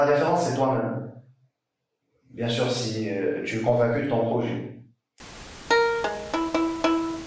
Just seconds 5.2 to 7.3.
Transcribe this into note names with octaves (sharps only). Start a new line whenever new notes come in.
A#4
G#3
E4
E4
E4